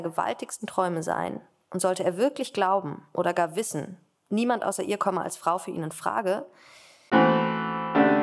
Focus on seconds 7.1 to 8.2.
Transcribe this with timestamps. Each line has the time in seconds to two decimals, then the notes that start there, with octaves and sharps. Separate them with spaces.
7.12 E3 A3 C4 F#4
7.95 D3 A3 D4 G4